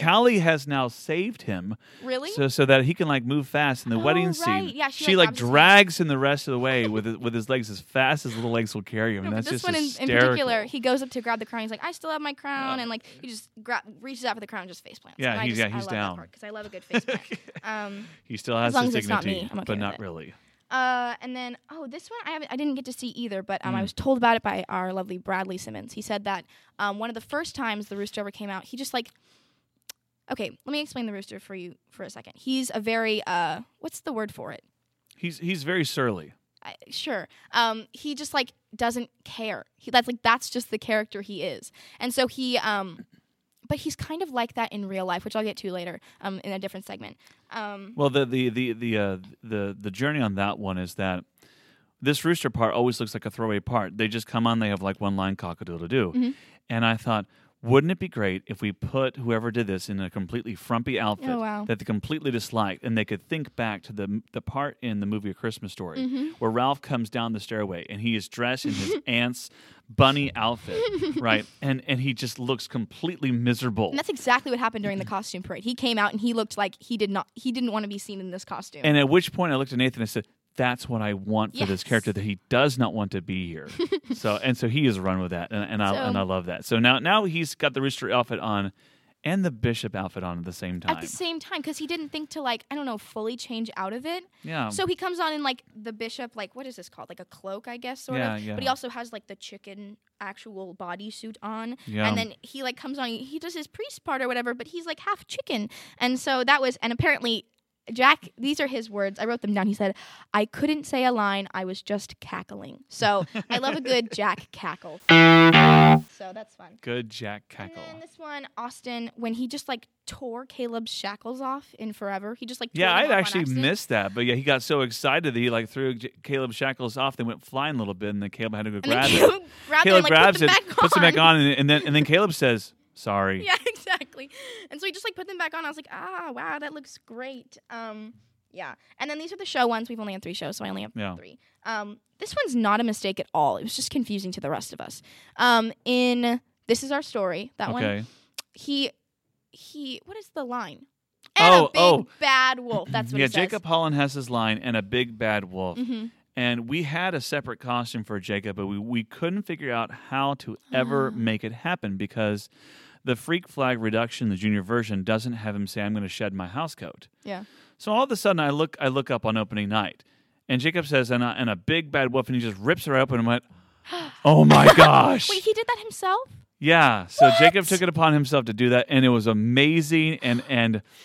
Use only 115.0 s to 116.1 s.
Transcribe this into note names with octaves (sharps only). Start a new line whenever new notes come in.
E3
D#2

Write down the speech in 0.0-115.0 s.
Callie has now saved him. Really? So, so that he can like move fast in the Oh, wedding right. scene. Yeah, she, she like, like drags him the rest of the way with his, with his legs as fast as little legs will carry him. No, and that's this just one in, in particular, he goes up to grab the crown. He's like, "I still have my crown," and like he just gra- reaches out for the crown, and just face plants. Yeah, and I he's- just, yeah, he's I love down. because I love a good face plant. um, he still has long his as it's not dignity, me, I'm okay but not it. really. Uh, and then oh, this one I haven't, I didn't get to see either, but Hmm. um, I was told about it by our lovely Bradley Simmons. He said that um, one of the first times the rooster ever came out, he just like. Okay, let me explain the rooster for you for a second. He's a very uh, what's the word for it? He's he's very surly. I, sure. Um, he just like doesn't care. He that's like that's just the character he is, and so he um, but he's kind of like that in real life, which I'll get to later um in a different segment. Um, Well, the the the the uh, the the journey on that one is that this rooster part always looks like a throwaway part. They just come on, they have like one line cock a doodle doo, Mm-hmm. and I thought. Wouldn't it be great if we put whoever did this in a completely frumpy outfit Oh, wow. that they completely disliked, and they could think back to the the part in the movie A Christmas Story Mm-hmm. where Ralph comes down the stairway and he is dressed in his aunt's bunny outfit, right? And and he just looks completely miserable. and that's exactly what happened during the costume parade. He came out and he looked like he did not he didn't want to be seen in this costume. And at which point I looked at Nathan and I said, That's what I want for this character that he does not want to be here. so and so he has run with that and, and I So- and I love that. So now now he's got the rooster outfit on and the bishop outfit on at the same time. at the same time, because he didn't think to like I don't know fully change out of it. yeah. So he comes on in like the bishop, like what is this called? Like a cloak, I guess, sort Yeah, of. yeah. But he also has like the chicken actual bodysuit on. Yeah. And then he like comes on, he does his priest part or whatever, but he's like half chicken. And so that was, and apparently Jack, these are his words. I wrote them down. He said, I couldn't say a line. I was just cackling. So I love a good Jack cackle.